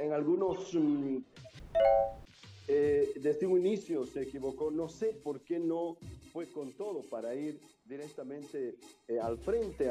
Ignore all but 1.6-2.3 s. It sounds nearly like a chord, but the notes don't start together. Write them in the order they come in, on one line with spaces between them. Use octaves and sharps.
E5 C#5 G5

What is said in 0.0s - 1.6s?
en algunos mm,